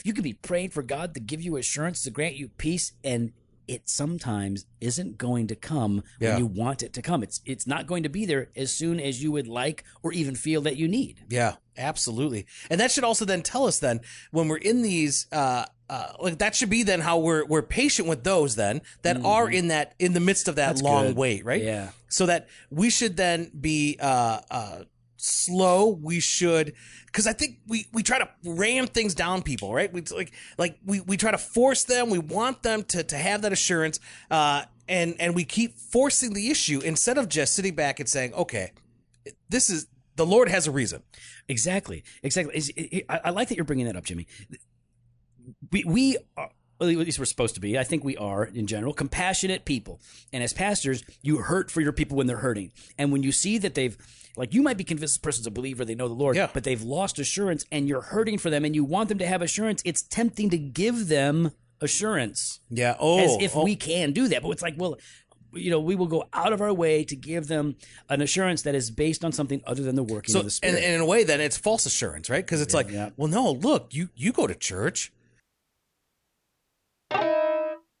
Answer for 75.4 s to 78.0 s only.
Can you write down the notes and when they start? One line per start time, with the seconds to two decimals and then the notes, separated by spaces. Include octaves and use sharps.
77.11 D#4
77.14 G4
77.18 G#4
77.21 E4